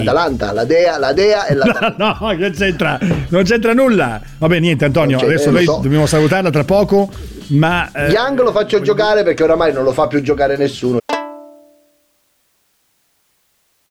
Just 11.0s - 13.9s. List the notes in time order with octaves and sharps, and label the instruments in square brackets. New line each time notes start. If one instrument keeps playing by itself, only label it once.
[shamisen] D4 E4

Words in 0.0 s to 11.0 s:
l'Atalanta, la Dea, la Dea e l'Atalanta. No, che c'entra? Non c'entra nulla. Vabbè, niente, Antonio. Adesso eh, noi so. dobbiamo salutarla tra poco. Ma eh, Young lo faccio giocare perché oramai non lo fa più giocare nessuno.